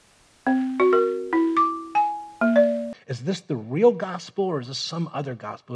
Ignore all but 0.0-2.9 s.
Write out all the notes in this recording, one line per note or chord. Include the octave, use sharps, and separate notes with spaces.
C4
F#4
A#4
E4
D6
G#5
A#3
D5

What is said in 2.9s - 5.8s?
Is this the real gospel or is this some other gospel?